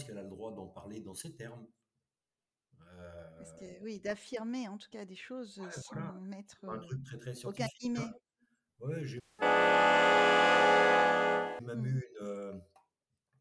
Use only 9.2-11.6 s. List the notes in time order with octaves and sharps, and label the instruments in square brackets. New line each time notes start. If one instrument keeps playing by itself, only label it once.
[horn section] G#2 F3 B3 D4 G#4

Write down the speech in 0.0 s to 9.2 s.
qu'elle a le droit d'en parler dans ces termes? Euh, oui, d'affirmer en tout cas des choses sans mettre un truc très très scientifique. Hein. Ouais, j'ai